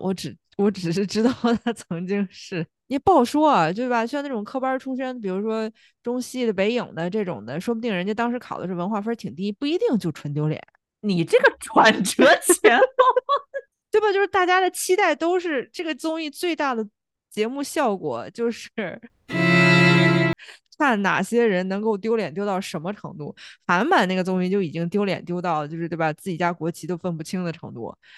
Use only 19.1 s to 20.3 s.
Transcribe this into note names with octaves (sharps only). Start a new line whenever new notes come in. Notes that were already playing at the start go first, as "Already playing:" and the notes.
C#3 F3 E4